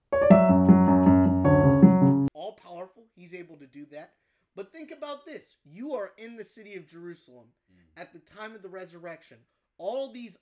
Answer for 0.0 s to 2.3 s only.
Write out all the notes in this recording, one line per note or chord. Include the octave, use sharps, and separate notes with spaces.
C#5
D5
F#3 E5
F#2
F#3
F#2
F#2
F#2
D2 C#5
C#3
F#3
C#3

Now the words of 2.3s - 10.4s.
all powerful, He's able to do that. But think about this you are in the city of Jerusalem at the time of the resurrection. All these